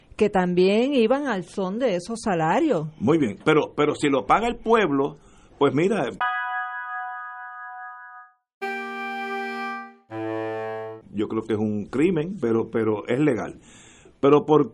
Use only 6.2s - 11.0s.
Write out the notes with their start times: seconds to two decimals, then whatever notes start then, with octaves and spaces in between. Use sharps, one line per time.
6.21 F#5 B5 D#6 F#6 G#6
8.62 A#3 G4
10.11 A2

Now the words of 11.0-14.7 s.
yo creo que es un crimen, pero pero es legal. Pero ¿por